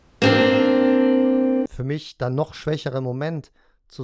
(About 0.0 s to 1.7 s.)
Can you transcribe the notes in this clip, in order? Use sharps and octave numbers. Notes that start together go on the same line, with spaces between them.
A#3 C4 D4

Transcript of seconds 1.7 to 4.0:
für mich dann noch schwächeren Moment zu